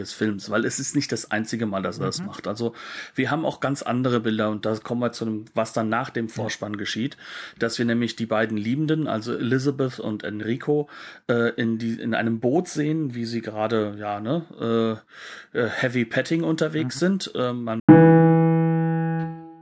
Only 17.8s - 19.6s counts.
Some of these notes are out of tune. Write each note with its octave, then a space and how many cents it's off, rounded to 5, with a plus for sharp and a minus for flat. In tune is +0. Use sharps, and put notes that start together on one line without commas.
E3 -15